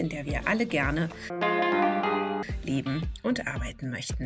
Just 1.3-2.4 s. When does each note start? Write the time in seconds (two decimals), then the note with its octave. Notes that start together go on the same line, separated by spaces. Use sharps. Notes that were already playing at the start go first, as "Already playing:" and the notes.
Already playing: F3
1.41 G#3 F4
1.62 F4
1.72 G2
1.82 G4
2.03 G2 G#4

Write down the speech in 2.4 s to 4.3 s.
leben und arbeiten möchten.